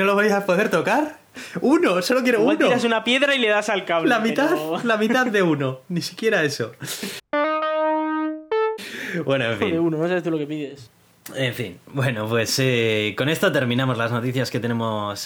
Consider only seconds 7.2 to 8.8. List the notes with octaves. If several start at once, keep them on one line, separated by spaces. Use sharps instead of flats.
D4
D#4
D#4
A4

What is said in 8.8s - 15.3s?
Bueno, en fin. De uno, no sabes tú lo que pides. En fin, bueno, pues eh, con esto terminamos las noticias que tenemos.